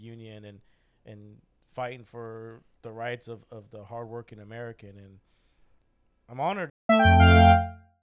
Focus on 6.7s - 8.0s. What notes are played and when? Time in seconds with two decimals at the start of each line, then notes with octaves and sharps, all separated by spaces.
6.89 A3 E5
6.99 G5
7.05 F2
7.10 G5
7.20 F2 F5
7.30 F5
7.35 A3 G5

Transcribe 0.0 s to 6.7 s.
union and and fighting for the rights of, of the hardworking American. And I'm honored